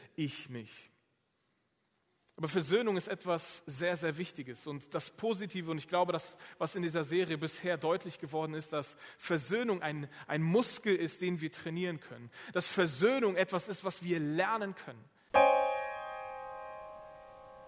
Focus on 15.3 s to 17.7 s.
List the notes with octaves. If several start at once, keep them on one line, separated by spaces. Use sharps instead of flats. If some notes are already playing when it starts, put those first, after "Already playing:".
C5 C#5 D#5 G5 G#5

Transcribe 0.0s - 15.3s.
ich mich? Aber Versöhnung ist etwas sehr, sehr Wichtiges. Und das Positive, und ich glaube, das, was in dieser Serie bisher deutlich geworden ist, dass Versöhnung ein, ein Muskel ist, den wir trainieren können. Dass Versöhnung etwas ist, was wir lernen können.